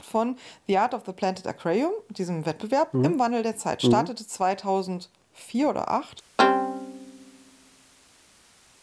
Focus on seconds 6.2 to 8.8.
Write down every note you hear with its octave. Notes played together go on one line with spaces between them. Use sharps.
G3 C4 C#4